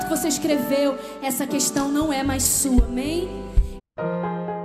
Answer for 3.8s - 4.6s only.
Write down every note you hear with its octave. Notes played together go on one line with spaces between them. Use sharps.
F3 A#4 D#5
G#4 C5
G#4